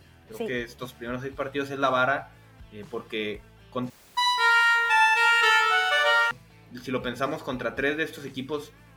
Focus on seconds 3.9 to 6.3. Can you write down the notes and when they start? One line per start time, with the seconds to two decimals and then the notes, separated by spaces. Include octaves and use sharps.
4.17 B5
4.39 A#4
4.89 A5
5.16 A#4
5.42 A4
5.71 F#5
5.91 D5
6.04 A#4